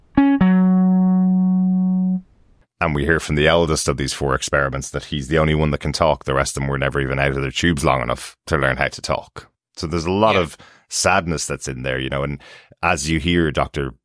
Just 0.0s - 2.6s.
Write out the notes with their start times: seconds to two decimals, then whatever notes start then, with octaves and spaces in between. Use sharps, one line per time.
0.17 C#4
0.41 F#3